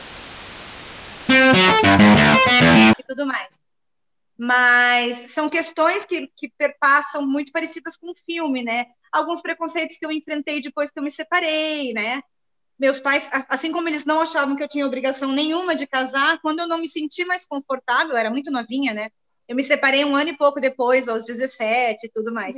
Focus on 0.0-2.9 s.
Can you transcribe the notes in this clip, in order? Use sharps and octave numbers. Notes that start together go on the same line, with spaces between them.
C4
F#3
A4
G2
G#2
D2
C5
B3
E2
A2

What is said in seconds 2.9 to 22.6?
E tudo mais. Mas são questões que, que perpassam muito parecidas com o filme, né? Alguns preconceitos que eu enfrentei depois que eu me separei, né? Meus pais, assim como eles não achavam que eu tinha obrigação nenhuma de casar, quando eu não me senti mais confortável, era muito novinha, né? Eu me separei um ano e pouco depois, aos 17 e tudo mais.